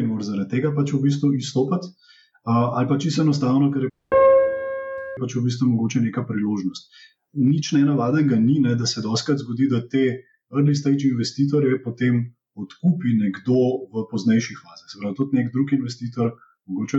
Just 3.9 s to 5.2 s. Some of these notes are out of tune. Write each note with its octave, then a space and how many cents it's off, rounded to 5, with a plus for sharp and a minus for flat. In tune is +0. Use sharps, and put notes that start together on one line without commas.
C5 +45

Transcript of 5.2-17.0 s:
pač v bistvu mogoče neka priložnost. Nič nenavadnega ni, ne, da se doskrat zgodi, da te early stage investitorje potem odkupi nekdo v poznejših fazah. Se pravi, tudi nek drug investitor, mogoče